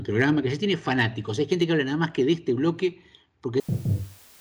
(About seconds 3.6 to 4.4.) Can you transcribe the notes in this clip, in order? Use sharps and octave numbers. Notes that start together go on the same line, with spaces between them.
G#2
G2